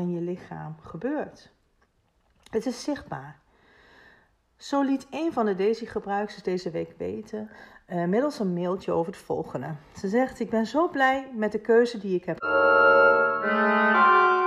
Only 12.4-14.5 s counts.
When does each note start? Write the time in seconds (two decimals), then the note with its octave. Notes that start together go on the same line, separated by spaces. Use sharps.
12.42 D#2 A2 C#5 E6 F6
13.42 G#3 A3
13.93 F#4 G5 C6 D6 F6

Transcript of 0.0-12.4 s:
in je lichaam gebeurt. Het is zichtbaar. Zo liet een van de Daisy-gebruikers deze week weten, uh, middels een mailtje over het volgende. Ze zegt: Ik ben zo blij met de keuze die ik heb